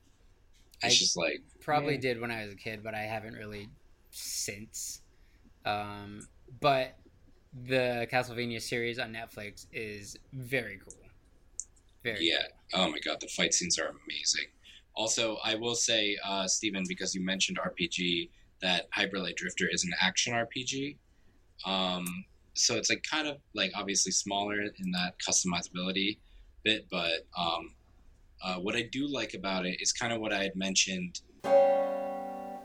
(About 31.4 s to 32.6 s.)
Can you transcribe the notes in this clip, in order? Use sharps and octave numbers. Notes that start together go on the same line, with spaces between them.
G3 B3 C#4 C#5 F5 G5